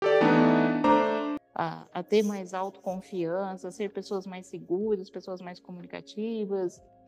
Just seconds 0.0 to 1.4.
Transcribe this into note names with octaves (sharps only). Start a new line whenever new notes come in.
G4 A4 D5
E3 A3 B3 D4 D#4
A3 D4 C5 A#5 D6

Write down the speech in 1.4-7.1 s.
a, a ter mais autoconfiança, a ser pessoas mais seguras, pessoas mais comunicativas.